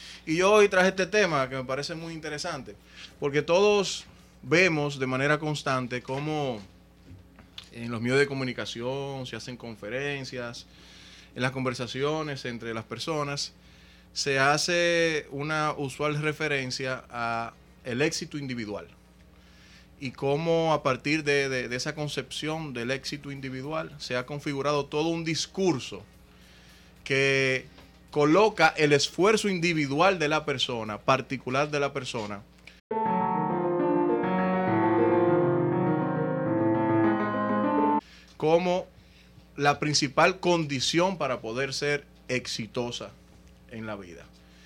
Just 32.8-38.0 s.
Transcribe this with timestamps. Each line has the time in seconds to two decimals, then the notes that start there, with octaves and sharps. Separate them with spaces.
32.91 A3
33.05 F#3
33.20 F#3
33.34 D#3
33.50 F3
33.64 F3
33.79 D4
33.94 F3
34.09 A#3
34.23 F#3
34.38 F#3
34.53 F#4
34.67 A2
34.83 F3
34.98 A#3
35.12 F3
35.28 D#3
35.41 C3
35.56 D#3
35.72 F#3
35.86 D#3
36.01 C4
36.16 D#3
36.30 C4
36.46 A2
36.60 A2
36.74 A2
36.89 A2
37.04 G#3
37.20 G#3
37.33 C4
37.49 G#3
37.64 D4
37.78 A3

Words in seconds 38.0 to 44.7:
como la principal condición para poder ser exitosa en la vida.